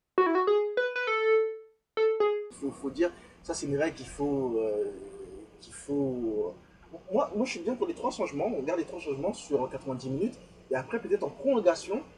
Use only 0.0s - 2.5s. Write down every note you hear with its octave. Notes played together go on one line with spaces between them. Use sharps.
F#4
E4
F#4
G#4
B4
B4
A4
A4
G#4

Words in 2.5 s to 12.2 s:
faut, faut dire, ça c'est une règle qu'il faut, euh, qu'il faut. Moi, moi, je suis bien pour les trois changements. On garde les trois changements sur 90 minutes et après peut-être en prolongation,